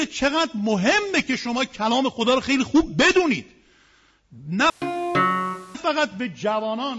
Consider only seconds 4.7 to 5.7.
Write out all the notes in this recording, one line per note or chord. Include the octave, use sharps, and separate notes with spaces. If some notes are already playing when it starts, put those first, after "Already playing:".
F4
F#3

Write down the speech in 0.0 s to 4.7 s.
چقدر مهمه که شما کلام خدا رو خیلی خوب بدونید. نه